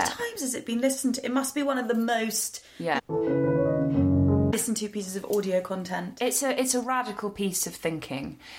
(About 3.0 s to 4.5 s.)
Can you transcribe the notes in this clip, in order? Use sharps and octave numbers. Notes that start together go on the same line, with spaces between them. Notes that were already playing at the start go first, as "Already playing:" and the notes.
E3 A4
C#3 B4
D#2 B4
C#5
D#2
D#5
C#3
F#2
F#1
G#3